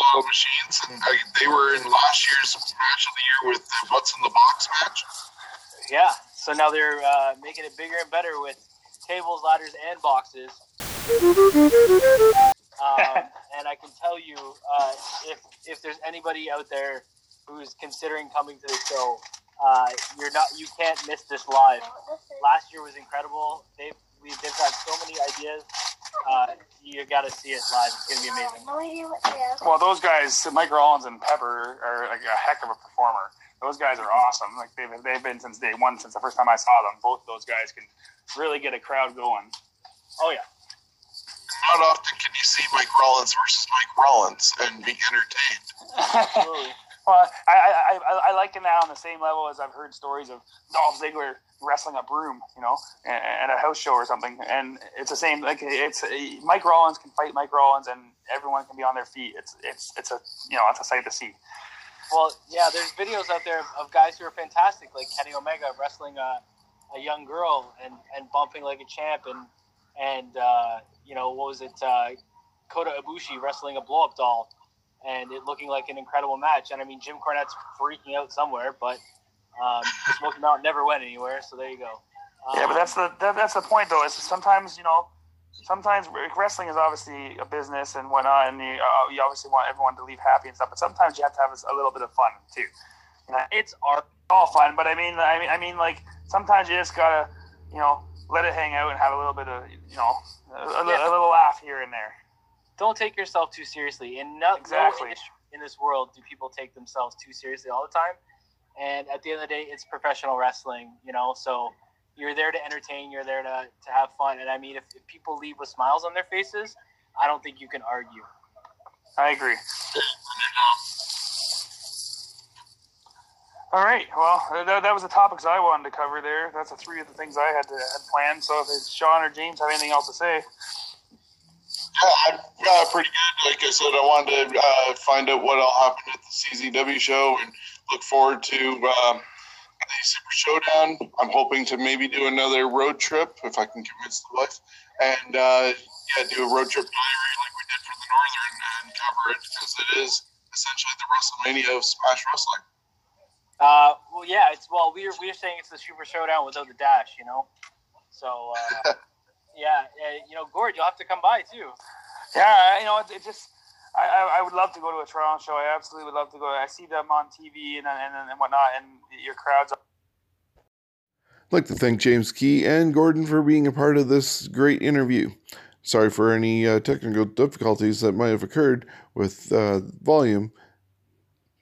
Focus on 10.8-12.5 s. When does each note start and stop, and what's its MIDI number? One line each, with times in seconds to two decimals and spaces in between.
11.09 11.17 70
11.21 11.31 65
11.36 11.48 67
11.54 11.67 62
11.71 11.85 70
11.88 11.98 66
12.01 12.17 72
12.19 12.30 69
12.34 12.47 79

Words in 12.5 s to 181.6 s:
Um, and I can tell you, uh, if if there's anybody out there who's considering coming to the show, uh, you're not you can't miss this live. Last year was incredible. They've we, they've got so many ideas. Uh, you got to see it live. It's gonna be amazing. Well, those guys, Mike Rollins and Pepper, are like a heck of a performer. Those guys are awesome. Like they've they've been since day one, since the first time I saw them. Both of those guys can really get a crowd going. Oh yeah. Not often can you see Mike Rollins versus Mike Rollins and be entertained. Absolutely. Well, I, I, I, I liken that on the same level as I've heard stories of Dolph Ziggler wrestling a broom, you know, at a house show or something. And it's the same. Like it's Mike Rollins can fight Mike Rollins, and everyone can be on their feet. It's it's it's a you know it's a sight to see. Well, yeah, there's videos out there of guys who are fantastic, like Kenny Omega wrestling a, a young girl and, and bumping like a champ, and and uh, you know what was it, uh, Kota Ibushi wrestling a blow up doll, and it looking like an incredible match. And I mean, Jim Cornette's freaking out somewhere, but um, Smoky Mountain never went anywhere, so there you go. Um, Yeah, but that's the that, that's the point though. Is sometimes you know, sometimes wrestling is obviously a business and whatnot, and you, uh, you obviously want everyone to leave happy and stuff. But sometimes you have to have a little bit of fun too. You know, it's art. all fun, but I mean, I mean, I mean, like sometimes you just gotta, you know, let it hang out and have a little bit of, you know, a, a, Yeah. a little laugh here and there. Don't take yourself too seriously. In no, Exactly. no in this world do people take themselves too seriously all the time. And at the end of the day, it's professional wrestling, you know. So you're there to entertain, you're there to, to have fun. And I mean, if, if people leave with smiles on their faces, I don't think you can argue. I agree. All right. Well, that, that was the topics I wanted to cover there. That's the three of the things I had to had planned. So if it's Shawn or James have anything else to say, Yeah, I'm uh, pretty good. Like I said, I wanted to uh, find out what all happened at the CZW show and look forward to um, the Super Showdown. I'm hoping to maybe do another road trip if I can convince the wife, and uh, yeah, do a road trip diary like we did for the Northern and cover it because it is essentially the WrestleMania of Smash Wrestling. Uh, well, yeah, it's well, we're we're saying it's the Super Showdown without the dash, you know. So uh, yeah, you know, Gord, you'll have to come by too. yeah, you know, it, it just. I, I, I would love to go to a Toronto show. I absolutely would love to go. I see them on TV and and, and whatnot, and your crowds. I'd like to thank James Kee and Gordon for being a part of this great interview. Sorry for any uh, technical difficulties that might have occurred with uh, volume.